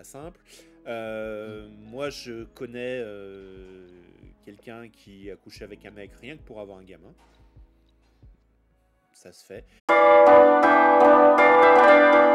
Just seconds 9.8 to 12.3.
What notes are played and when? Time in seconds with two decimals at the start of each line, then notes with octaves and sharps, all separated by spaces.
9.89 E3 D5 F5
10.26 B3 D4
10.63 E3 E5 G5
11.00 B3 D4
11.38 E3 D5 F5
11.62 E5 G5
11.75 B3 D4
11.84 D5 F5 G5
12.13 E3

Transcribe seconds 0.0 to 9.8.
simple. Euh, Moi, je connais quelqu'un qui a couché avec un mec rien que pour avoir un gamin. Ça se fait.